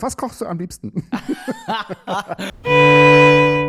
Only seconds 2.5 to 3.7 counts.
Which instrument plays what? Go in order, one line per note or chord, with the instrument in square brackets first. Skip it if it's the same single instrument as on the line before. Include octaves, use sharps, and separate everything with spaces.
[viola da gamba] D3 B4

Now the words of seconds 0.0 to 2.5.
Was kochst du am liebsten?